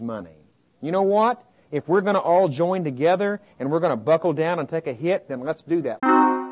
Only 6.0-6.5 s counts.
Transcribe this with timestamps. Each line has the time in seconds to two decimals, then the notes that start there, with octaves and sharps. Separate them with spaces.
6.03 C4
6.05 D#4
6.08 F#4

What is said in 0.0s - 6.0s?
money. You know what? If we're going to all join together and we're going to buckle down and take a hit, then let's do that.